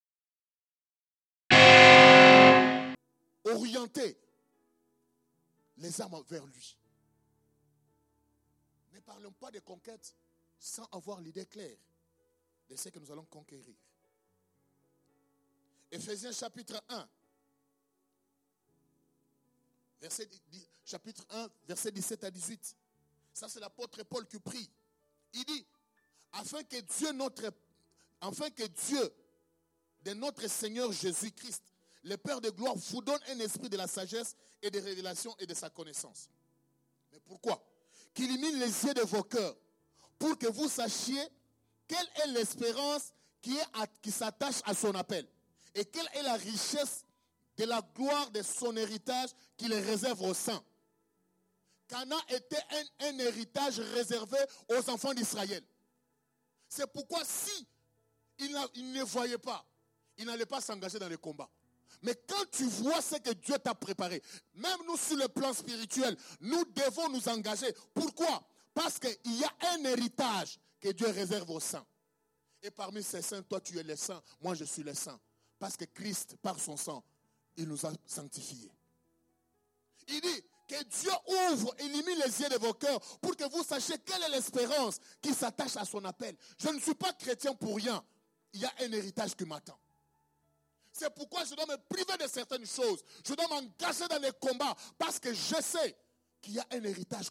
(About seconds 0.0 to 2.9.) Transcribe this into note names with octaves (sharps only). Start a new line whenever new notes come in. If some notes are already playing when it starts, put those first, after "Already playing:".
C4 F#4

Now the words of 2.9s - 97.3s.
orienter les armes vers lui. Ne parlons pas de conquête sans avoir l'idée claire de ce que nous allons conquérir. Éphésiens chapitre 1, verset, chapitre 1, verset 17 à 18. Ça, c'est l'apôtre Paul qui prie. Il dit, afin que Dieu, notre, afin que Dieu de notre Seigneur Jésus-Christ, le Père de gloire, vous donne un esprit de la sagesse et de révélation et de sa connaissance. Mais pourquoi? Qu'il illumine les yeux de vos cœurs pour que vous sachiez quelle est l'espérance qui, s'attache à son appel et quelle est la richesse de la gloire de son héritage qu'il réserve aux saints. Cana était un, héritage réservé aux enfants d'Israël. C'est pourquoi si ne voyait pas, il n'allait pas s'engager dans le combat. Mais quand tu vois ce que Dieu t'a préparé, même nous sur le plan spirituel, nous devons nous engager. Pourquoi? Parce qu'il y a un héritage que Dieu réserve aux saints. Et parmi ces saints, toi tu es le saint, moi je suis le saint. Parce que Christ, par son sang, il nous a sanctifiés. Il dit que Dieu ouvre, élimine les yeux de vos cœurs pour que vous sachiez quelle est l'espérance qui s'attache à son appel. Je ne suis pas chrétien pour rien. Il y a un héritage qui m'attend. C'est pourquoi je dois me priver de certaines choses. Je dois m'engager dans les combats parce que je sais qu'il y a un héritage